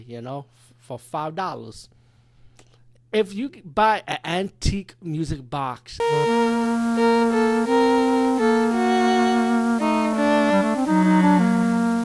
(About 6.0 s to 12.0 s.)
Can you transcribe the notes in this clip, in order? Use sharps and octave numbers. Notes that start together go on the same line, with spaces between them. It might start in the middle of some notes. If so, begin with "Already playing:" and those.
Already playing: A#4
D3
A#3
A#4
A4
C4 A#4
A#3 A4
F#4
A3 D#4
D4
G3
A3
C4
F#3 D#4
D#4
D4
A#3